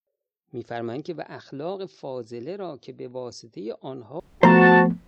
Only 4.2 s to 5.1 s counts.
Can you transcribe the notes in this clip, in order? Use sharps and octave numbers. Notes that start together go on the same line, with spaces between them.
F3 A3 B3 F#4 C5 A5 A#5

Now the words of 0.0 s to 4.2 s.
میفرمایند که و اخلاق فاضله را که به واسطه آنها